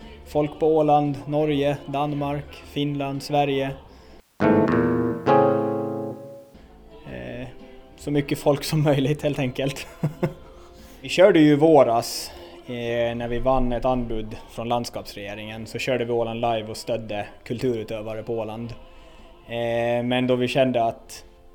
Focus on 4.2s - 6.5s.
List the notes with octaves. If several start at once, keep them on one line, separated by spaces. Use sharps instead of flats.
G1 G#2 E3 A3
E2 A#2
A2 C#3 C4 C#4 G#4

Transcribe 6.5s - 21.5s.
Eh, så mycket folk som möjligt helt enkelt. vi körde ju i våras eh, när vi vann ett anbud från landskapsregeringen så körde vi Åland live och stödde kulturutövare på Åland. Eh, men då vi kände att